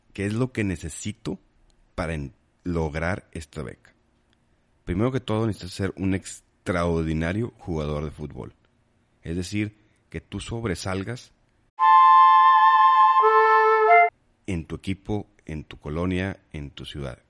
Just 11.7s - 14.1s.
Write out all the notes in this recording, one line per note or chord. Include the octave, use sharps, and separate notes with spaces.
A5 C6
A4
F5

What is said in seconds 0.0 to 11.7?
¿Qué es lo que necesito para lograr esta beca? Primero que todo, necesitas ser un extraordinario jugador de fútbol. Es decir, que tú sobresalgas